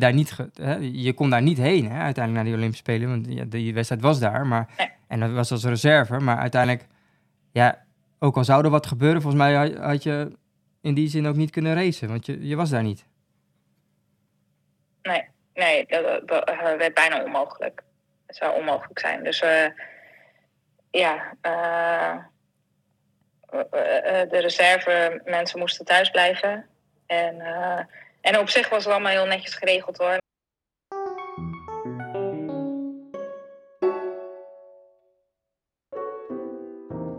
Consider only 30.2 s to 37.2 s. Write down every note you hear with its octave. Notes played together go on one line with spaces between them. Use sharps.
G4
F#4
C#6
E2
C#6
A4
B2
F#5
G3
D#3
C#4
C#5
F#4 C#5 E5 A5
F#4 A4 B4 C#5
B3 E4 G4 C5
E2 C3 A#3 D#4